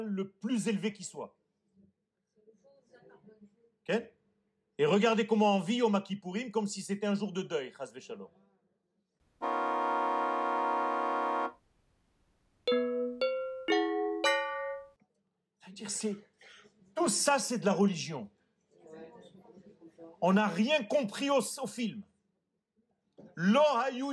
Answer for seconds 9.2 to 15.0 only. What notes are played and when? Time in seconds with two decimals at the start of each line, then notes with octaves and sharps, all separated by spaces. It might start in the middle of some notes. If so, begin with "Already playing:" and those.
9.42 B3 C#4 D#4 F4 A#4
12.68 B3 B4
13.21 C5
13.68 E4 G#4 F#5
14.24 C#5 A5 D6 F#6 A#6 C7